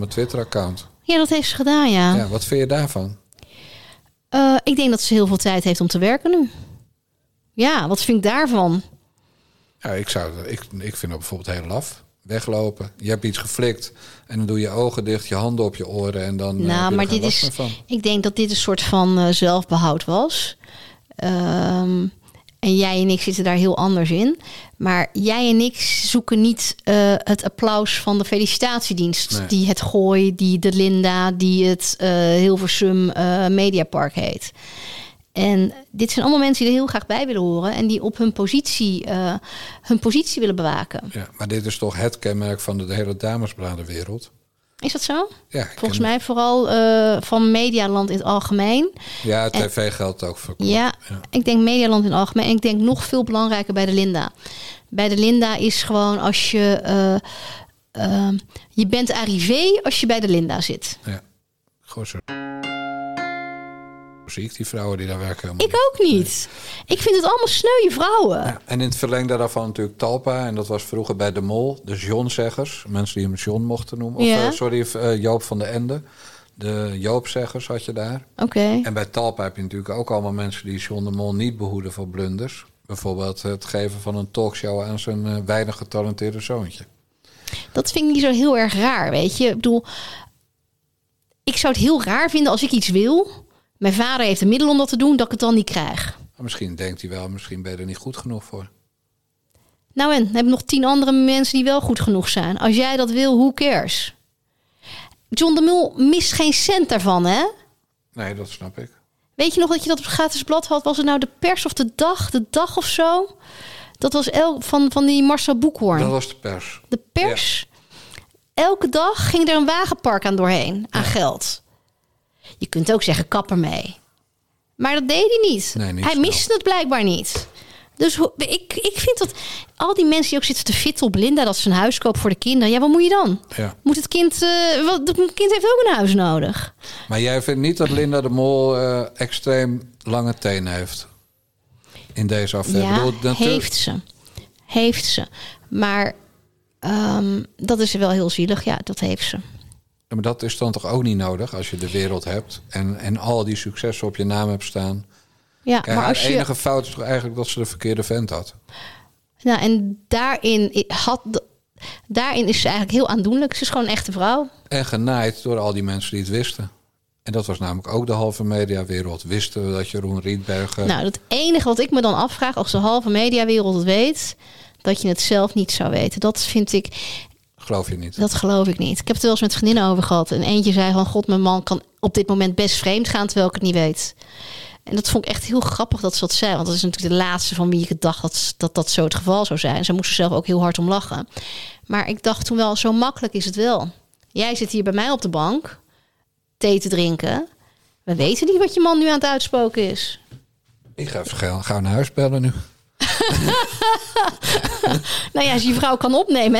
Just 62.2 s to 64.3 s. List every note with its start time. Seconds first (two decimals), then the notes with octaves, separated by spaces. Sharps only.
62.28 C#3
62.63 F5
63.17 F4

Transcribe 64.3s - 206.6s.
zie ik die vrouwen die daar werken. helemaal Ik ook niet. Ik vind het allemaal sneuwe vrouwen. Ja, en in het verlengde daarvan natuurlijk Talpa. En dat was vroeger bij De Mol. De Johnzeggers. Mensen die hem John mochten noemen. Of, Ja. eh, sorry, Joop van de Ende. De Joopzeggers had je daar. Oké. En bij Talpa heb je natuurlijk ook allemaal mensen die John de Mol niet behoeden voor blunders. Bijvoorbeeld het geven van een talkshow aan zijn eh, weinig getalenteerde zoontje. Dat vind ik niet zo heel erg raar, weet je. Ik bedoel, ik zou het heel raar vinden als ik iets wil. Mijn vader heeft de middelen om dat te doen, dat ik het dan niet krijg. Misschien denkt hij wel, misschien ben je er niet goed genoeg voor. Nou en, heb nog tien andere mensen die wel goed genoeg zijn. Als jij dat wil, who cares? John de Mul mist geen cent daarvan, hè? Nee, dat snap ik. Weet je nog dat je dat op het gratis blad had? Was het nou de pers of de dag? De dag of zo? Dat was el van, van die Marcel Boekhoorn. Dat was de pers. De pers. Elke dag ging er een wagenpark aan doorheen. Aan geld. Je kunt ook zeggen, kap ermee. Maar dat deed hij niet. Nee, niet hij miste het blijkbaar niet. Dus ik, ik vind dat al die mensen die ook zitten te fitten op Linda... dat ze een huis kopen voor de kinderen. Ja, wat moet je dan? Ja. Moet het kind... eh, wat, het kind heeft ook een huis nodig. Maar jij vindt niet dat Linda de Mol eh, extreem lange tenen heeft? In deze affaire? Ja, Ik bedoel, natuurlijk- heeft ze. Heeft ze. Maar ehm, dat is wel heel zielig. Ja, dat heeft ze. Ja, Maar dat is dan toch ook niet nodig als je de wereld hebt... en, en al die successen op je naam hebt staan. Ja, Ja, maar als je... enige fout is toch eigenlijk dat ze de verkeerde vent had? Nou, en daarin, had, daarin is ze eigenlijk heel aandoenlijk. Ze is gewoon een echte vrouw. En genaaid door al die mensen die het wisten. En dat was namelijk ook de halve mediawereld. Wisten we dat Jeroen Rietbergen... Nou, het enige wat ik me dan afvraag, als de halve mediawereld het weet, dat je het zelf niet zou weten. Dat vind ik, Geloof je niet? dat geloof ik niet. Ik heb het wel eens met vriendinnen over gehad. En eentje zei van, god, mijn man kan op dit moment best vreemd gaan, terwijl ik het niet weet. En dat vond ik echt heel grappig dat ze dat zei. Want dat is natuurlijk de laatste van wie ik dacht dat dat, dat zo het geval zou zijn. Ze moest er zelf ook heel hard om lachen. Maar ik dacht toen wel, zo makkelijk is het wel. Jij zit hier bij mij op de bank, thee te drinken. We weten niet wat je man nu aan het uitspoken is. Ik ga even gauw naar huis bellen nu. Nou ja, als je je vrouw kan opnemen